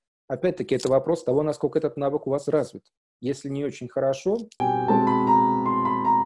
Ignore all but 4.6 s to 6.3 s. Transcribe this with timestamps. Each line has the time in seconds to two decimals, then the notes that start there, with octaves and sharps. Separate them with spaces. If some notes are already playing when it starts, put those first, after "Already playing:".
Already playing: B2 G3 C4 G5 G#5
4.87 B2 G#3 C4 A5
5.07 B5
5.27 A#5
5.66 C6
5.85 B5
6.05 A#5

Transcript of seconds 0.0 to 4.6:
Опять-таки, это вопрос того, насколько этот навык у вас развит. Если не очень хорошо,